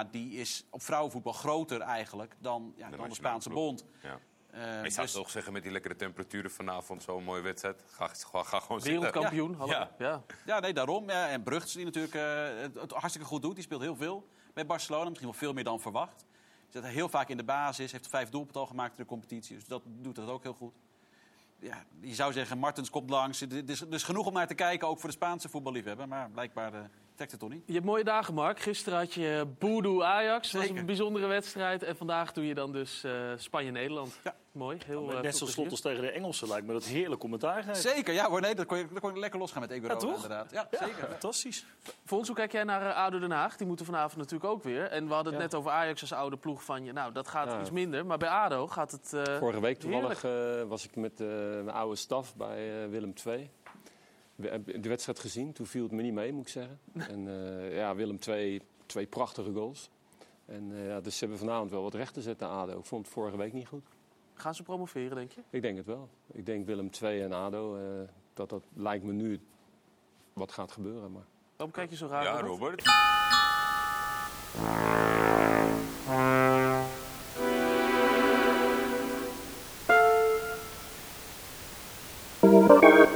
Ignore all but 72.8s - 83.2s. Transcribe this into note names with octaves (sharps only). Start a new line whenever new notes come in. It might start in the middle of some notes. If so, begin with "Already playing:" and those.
G#5 D#6 E6 F#6 A6 F#7
D6 E6 F#6 A6
A1
C3
B3 C#4 E4 F#4 G4 B4
A4 F5
G3 E4 A#4
D4 A#4 C5 D5
D#4 E4 G#4 A#4 G5 C#6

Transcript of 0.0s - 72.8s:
die is op vrouwenvoetbal groter eigenlijk dan, ja, dan de Spaanse bond. Ja. Eh, ik zou dus- toch zeggen, met die lekkere temperaturen vanavond, zo'n mooie wedstrijd. Ga, ga, ga gewoon Wereldkampioen, zitten. hallo. Ja. Ja. Ja, nee, daarom. Ja, en Brugts, die natuurlijk eh, het, het hartstikke goed doet. Die speelt heel veel bij Barcelona. Misschien wel veel meer dan verwacht. Zit heel vaak in de basis. Heeft vijf doelpunten gemaakt in de competitie. Dus dat doet het ook heel goed. Ja, je zou zeggen, Martens komt langs. Er is, is genoeg om naar te kijken, ook voor de Spaanse voetballiefhebber. Maar blijkbaar eh, trekt het toch niet. Je hebt mooie dagen, Mark. Gisteren had je Boedoe Ajax. Dat was een bijzondere wedstrijd. En vandaag doe je dan dus eh, Spanje-Nederland. Ja. Mooi. Heel, eh, Net veel zo plezier. slot als tegen de Engelsen lijkt me dat heerlijk commentaar geven. Zeker, ja hoor. Nee, dat kon je, dat kon je lekker losgaan met Eguero Ja, toch? inderdaad. Ja, zeker. Fantastisch. Voor ons, hoe kijk jij naar eh, ADO Den Haag? Die moeten vanavond natuurlijk ook weer. En we hadden het Ja. net over Ajax als oude ploeg van je. Nou, dat gaat Ja. iets minder. Maar bij ADO gaat het eh, Vorige week toevallig eh, was ik met eh, mijn oude staf bij Willem II. We hebben de wedstrijd gezien, toen viel het me niet mee, moet ik zeggen. En eh, ja, Willem II, twee prachtige goals. En eh, ja, dus ze hebben vanavond wel wat recht te zetten aan ADO. Ik vond het vorige week niet goed. Gaan ze promoveren, denk je? Ik denk het wel. Ik denk Willem II en ADO, eh, dat dat lijkt me nu wat gaat gebeuren. Maar... Waarom kijk je zo raar? Robert?